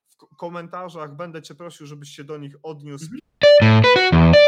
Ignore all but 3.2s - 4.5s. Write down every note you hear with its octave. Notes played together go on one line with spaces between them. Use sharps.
D5
A2
B4
F#4
E2
D5